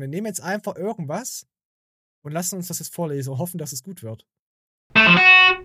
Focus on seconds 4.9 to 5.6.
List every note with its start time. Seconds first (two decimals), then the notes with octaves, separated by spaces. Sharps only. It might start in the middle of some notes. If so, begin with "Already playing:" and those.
4.96 A3
5.07 F3
5.17 F#4